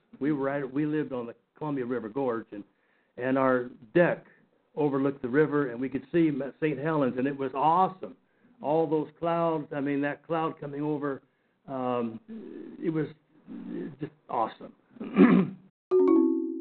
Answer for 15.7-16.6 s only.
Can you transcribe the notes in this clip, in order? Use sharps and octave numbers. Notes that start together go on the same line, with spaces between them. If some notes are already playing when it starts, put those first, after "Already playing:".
F#4
C#4
E4
C4